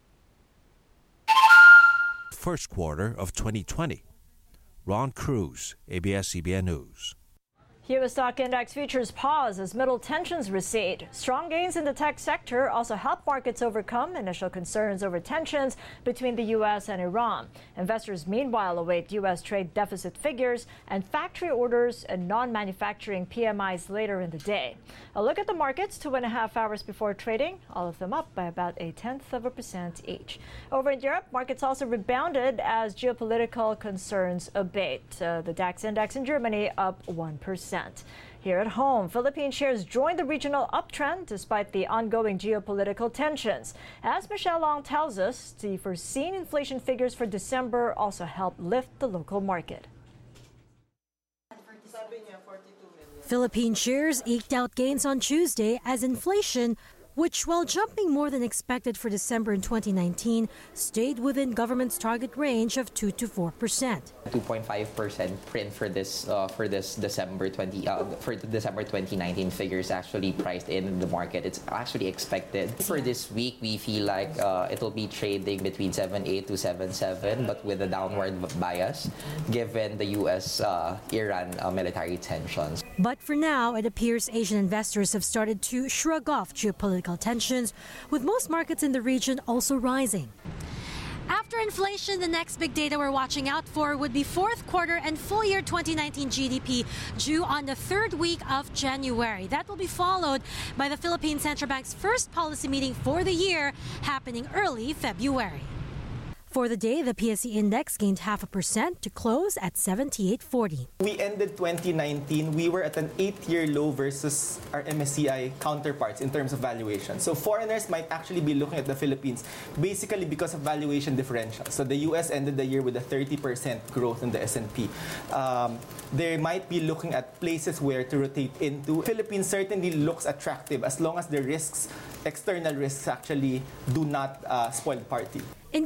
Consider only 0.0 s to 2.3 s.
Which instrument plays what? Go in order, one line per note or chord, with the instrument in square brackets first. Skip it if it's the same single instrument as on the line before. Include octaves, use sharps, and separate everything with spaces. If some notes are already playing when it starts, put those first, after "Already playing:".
[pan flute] A5
C6
A5
F6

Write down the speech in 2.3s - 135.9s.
first quarter of 2020. Ron Cruz, ABS-CBN News. U.S. stock index futures pause as middle tensions recede. Strong gains in the tech sector also help markets overcome initial concerns over tensions between the U.S. and Iran. Investors, meanwhile, await U.S. trade deficit figures and factory orders and non manufacturing PMIs later in the day. A look at the markets two and a half hours before trading, all of them up by about a tenth of a percent each. Over in Europe, markets also rebounded as geopolitical concerns abate. Uh, the DAX index in Germany up 1%. Here at home, Philippine shares joined the regional uptrend despite the ongoing geopolitical tensions. As Michelle Ong tells us, the foreseen inflation figures for December also helped lift the local market. Philippine shares eked out gains on Tuesday as inflation which, while jumping more than expected for December in 2019, stayed within government's target range of 2 to 4 percent. 2.5 percent print for this uh, for this December 20 uh, for the December 2019 figures actually priced in the market. It's actually expected for this week. We feel like uh, it'll be trading between 7.8 to 7.7, but with a downward bias, given the U.S. Uh, Iran uh, military tensions. But for now, it appears Asian investors have started to shrug off geopolitical tensions, with most markets in the region also rising. After inflation, the next big data we're watching out for would be fourth quarter and full year 2019 GDP due on the third week of January. That will be followed by the Philippine Central Bank's first policy meeting for the year happening early February. For the day, the PSE index gained half a percent to close at 78.40. We ended 2019, we were at an eight-year low versus our MSCI counterparts in terms of valuation. So foreigners might actually be looking at the Philippines basically because of valuation differential. So the US ended the year with a 30% growth in the S&P. Um, they might be looking at places where to rotate into. Philippines certainly looks attractive as long as the risks, external risks actually do not uh, spoil the party. In